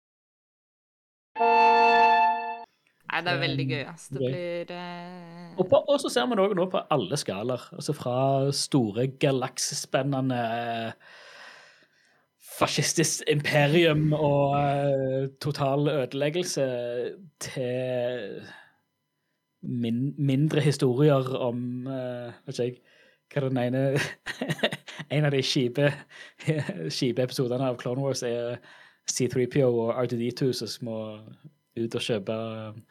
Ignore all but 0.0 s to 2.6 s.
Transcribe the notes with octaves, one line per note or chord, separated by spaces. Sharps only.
A#3 A5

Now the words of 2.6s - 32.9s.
Nei, det er veldig gøy, ass. Det blir uh... Og, på, og så ser man det også nå på alle skalaer. Altså fra store galaksespennende eh, fascistisk imperium og uh, total ødeleggelse til min, mindre historier om uh, Vet ikke jeg hva den ene En av de kjipe kjipe episodene av Clone Wars er C3PO og R2D2 som må ut og kjøpe